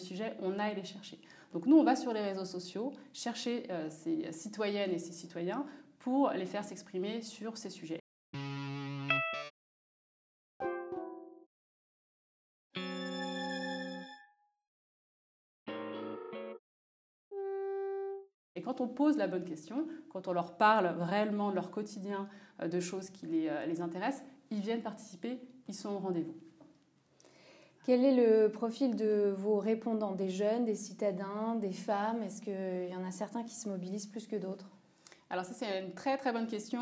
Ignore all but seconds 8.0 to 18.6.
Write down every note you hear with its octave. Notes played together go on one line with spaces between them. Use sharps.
C#3
E5
A4 D5
F4 G4 C5 G5
E4 F#4
F#3 C4 G#5 A6
A2 D#4 G4 A#4 C5 C#5
F#4 A4 A#4
A3 C#5
G4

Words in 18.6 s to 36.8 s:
Et quand on pose la bonne question, quand on leur parle réellement de leur quotidien, euh, de choses qui les, euh, les intéressent, ils viennent participer, ils sont au rendez-vous. Quel est le profil de vos répondants? Des jeunes, des citadins, des femmes? Est-ce qu'il y en a certains qui se mobilisent plus que d'autres? Alors ça c'est une très très bonne question.